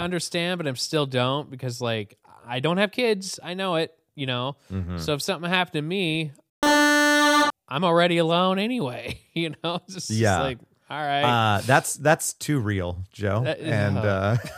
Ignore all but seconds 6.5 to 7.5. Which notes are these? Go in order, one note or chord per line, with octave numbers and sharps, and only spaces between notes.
D4